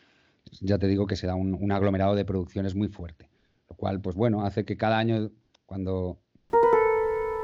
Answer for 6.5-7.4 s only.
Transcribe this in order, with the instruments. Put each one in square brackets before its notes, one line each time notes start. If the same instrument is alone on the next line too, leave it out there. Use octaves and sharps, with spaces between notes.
[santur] A#4
B4
A4